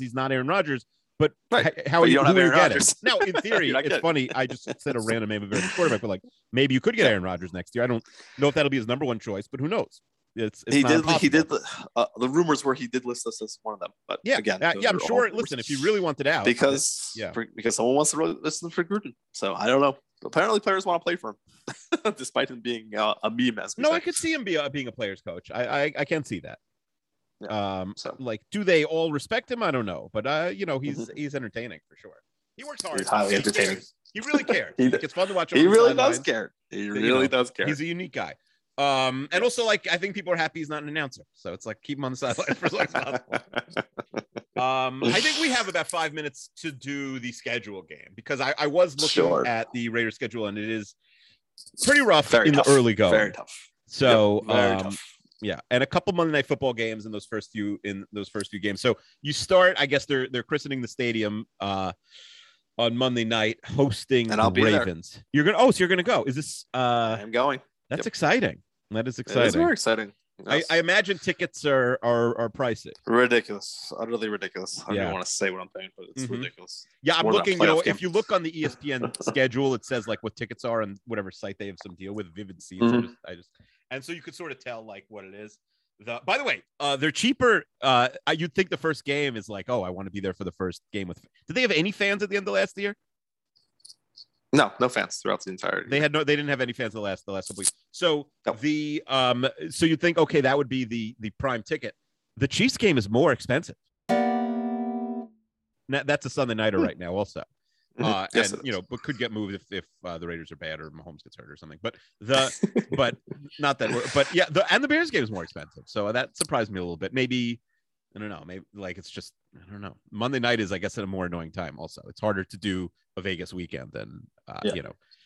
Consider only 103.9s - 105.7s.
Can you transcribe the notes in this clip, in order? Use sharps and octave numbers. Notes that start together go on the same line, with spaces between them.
A#3 B3 E4 G4 D5 F#5